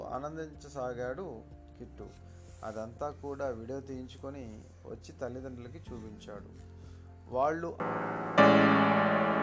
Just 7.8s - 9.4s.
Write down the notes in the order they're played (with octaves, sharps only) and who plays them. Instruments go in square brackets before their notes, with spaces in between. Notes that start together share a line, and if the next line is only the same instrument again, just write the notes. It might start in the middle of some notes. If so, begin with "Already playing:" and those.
Already playing: [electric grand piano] A1 G#2 F#3 B4
A1 A2 G#3 C#4 D5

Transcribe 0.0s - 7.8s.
ఆనందించసాగాడు కిట్టు. అదంతా కూడా వీడియో తీయించుకొని వచ్చి తల్లిదండ్రులకి చూపించాడు. వాళ్ళు